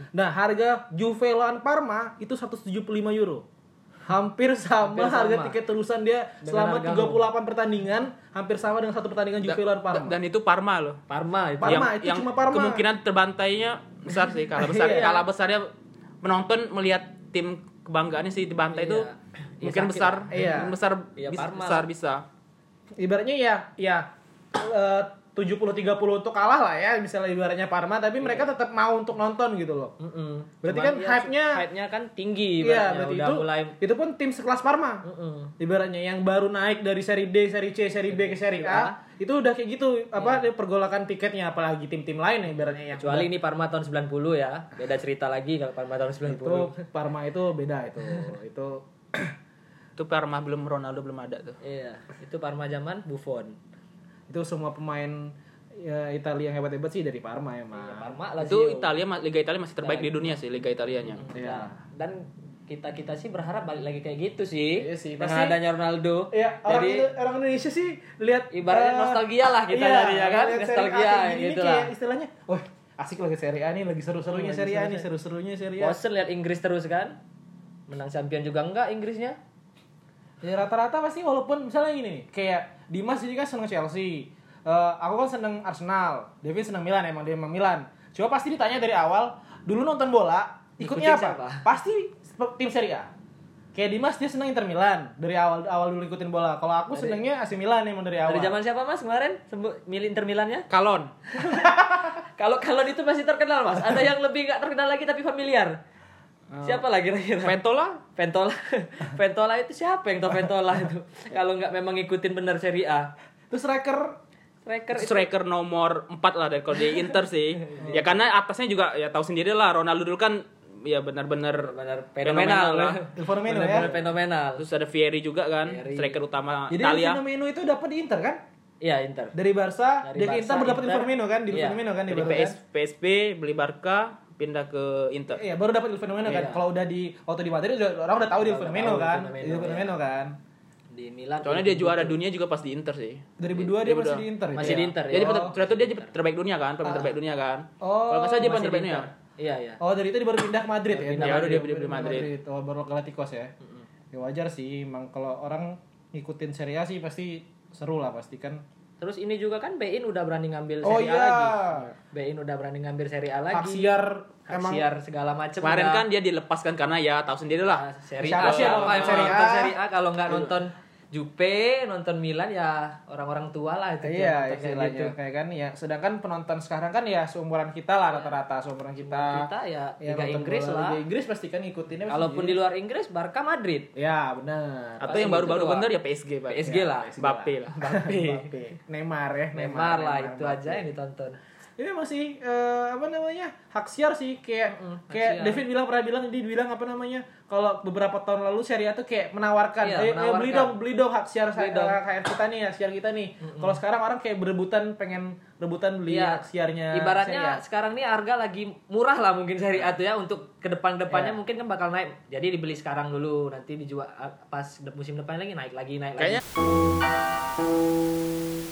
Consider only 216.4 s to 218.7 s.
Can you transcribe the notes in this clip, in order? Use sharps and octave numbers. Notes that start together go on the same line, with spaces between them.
F2 E3 C#6
E5 G5 A#5 D6 F#6
E3